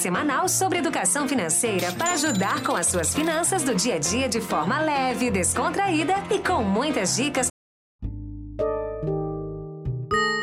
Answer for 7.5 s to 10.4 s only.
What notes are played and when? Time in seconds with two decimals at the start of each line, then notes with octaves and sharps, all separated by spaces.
8.02 G#1 D4
8.59 A4 D5 D#5
9.03 D#3 G4
9.85 B2
10.11 A3 G#4 A4 D#6 A#6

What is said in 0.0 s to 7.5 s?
semanal sobre educação financeira para ajudar com as suas finanças do dia a dia de forma leve, descontraída e com muitas dicas